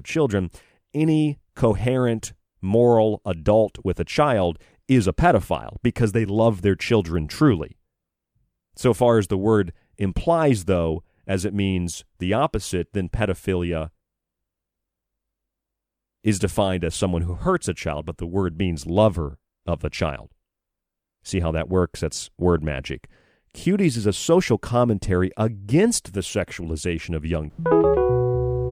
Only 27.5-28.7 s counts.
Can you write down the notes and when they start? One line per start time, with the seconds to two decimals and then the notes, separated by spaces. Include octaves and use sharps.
27.59 E3
27.66 B4
27.71 E4 G#4
27.84 C#2 G#4 C#5
27.97 F#4 B4
28.09 B2
28.34 C#2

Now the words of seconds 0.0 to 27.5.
of children, any coherent, moral adult with a child is a pedophile because they love their children truly. So far as the word implies, though, as it means the opposite, then pedophilia is defined as someone who hurts a child, but the word means lover of a child. See how that works? That's word magic. Cuties is a social commentary against the sexualization of young